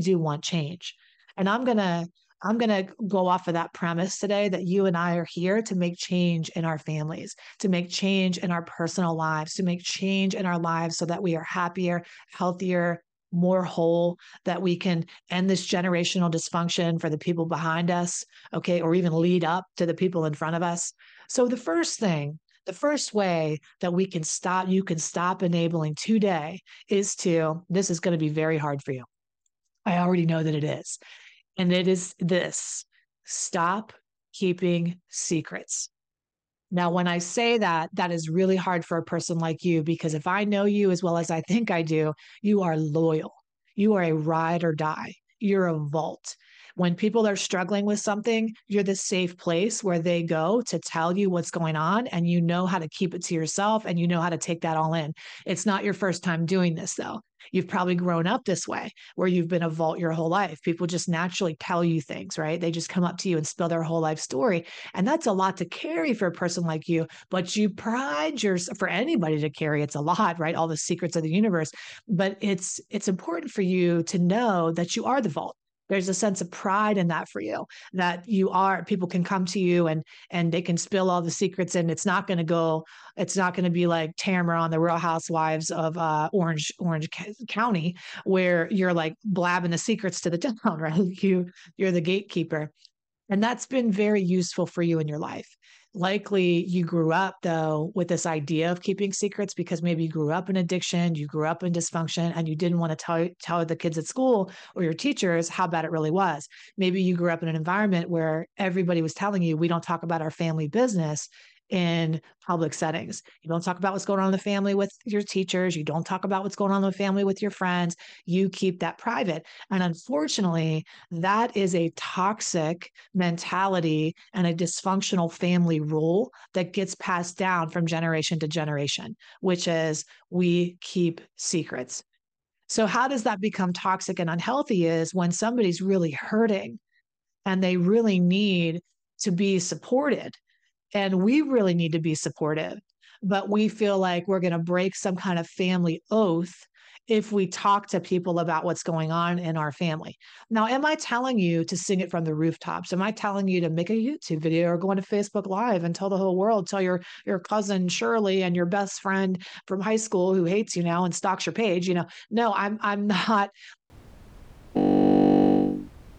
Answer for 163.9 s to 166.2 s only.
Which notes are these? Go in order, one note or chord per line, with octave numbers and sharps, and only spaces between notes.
G1